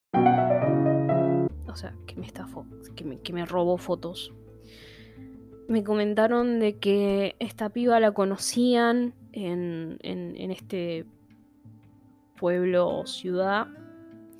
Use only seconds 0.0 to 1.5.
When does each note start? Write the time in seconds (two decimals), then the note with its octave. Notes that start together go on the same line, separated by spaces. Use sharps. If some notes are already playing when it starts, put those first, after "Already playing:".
0.13 B2 F#3 G5
0.26 F#5
0.38 E5
0.50 D5
0.62 C#3 E3 D#5
0.86 D#5
1.09 C#3 F3 E5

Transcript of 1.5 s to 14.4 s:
O sea, que me estafó, que me, que me robó fotos me comentaron de que esta piba la conocían en, este pueblo ciudad,